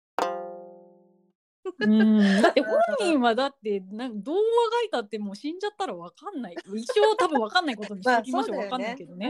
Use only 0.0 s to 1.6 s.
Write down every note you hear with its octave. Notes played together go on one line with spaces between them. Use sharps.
F3 G3